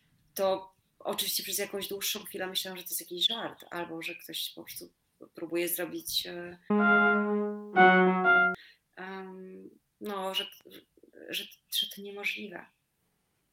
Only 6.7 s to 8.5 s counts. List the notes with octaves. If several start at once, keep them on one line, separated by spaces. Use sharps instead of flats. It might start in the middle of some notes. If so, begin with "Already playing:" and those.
Already playing: G#3
F5
F#3 F#5
F5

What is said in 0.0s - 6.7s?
to oczywiście przez jakąś dłuższą chwilę myślałam, że to jest jakiś żart, albo że ktoś po prostu próbuje zrobić,